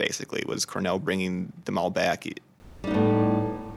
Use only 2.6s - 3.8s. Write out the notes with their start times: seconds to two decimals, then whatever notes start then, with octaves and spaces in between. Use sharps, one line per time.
2.84 G3
2.87 D#4
2.91 B3
2.94 A2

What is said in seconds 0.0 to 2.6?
Basically, was Cornell bringing them all back